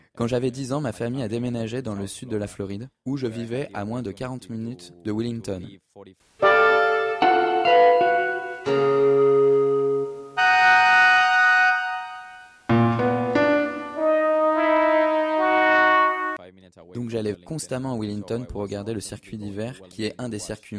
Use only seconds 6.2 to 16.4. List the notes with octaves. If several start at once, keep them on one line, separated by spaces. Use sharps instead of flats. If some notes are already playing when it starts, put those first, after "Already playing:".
G4 A4 D5 F5
F4 F#4 A4 F#5
B4 F5
F#4
C#3 A#3 G#4 A#5
F#5 A#5 D#6 F#6 G6
A#2
B3
D4
D#4 D#5
E4
F#4